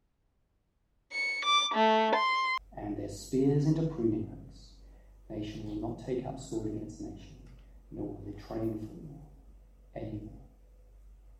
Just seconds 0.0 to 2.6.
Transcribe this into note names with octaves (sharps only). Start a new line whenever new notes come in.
C#7
D6
A3
C6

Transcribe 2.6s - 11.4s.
and their spears into pruning hooks. Nation will not take up sword against nation, nor will they train for war anymore.